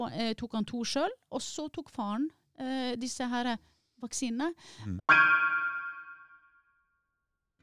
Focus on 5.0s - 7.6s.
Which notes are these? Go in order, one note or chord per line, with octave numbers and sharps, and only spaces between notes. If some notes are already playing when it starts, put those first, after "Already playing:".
C#6 F6 G6 G#6 D7 D#7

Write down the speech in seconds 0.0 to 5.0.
eh, tok han to sjøl, og så tok faren eh, disse her vaksinene, Mm.